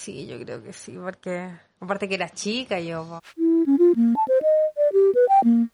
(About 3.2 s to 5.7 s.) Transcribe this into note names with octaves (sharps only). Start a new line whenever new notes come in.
E4
C#4
F4
A#3
A5
C5
D#5
D5
G4
B4
G5
A#3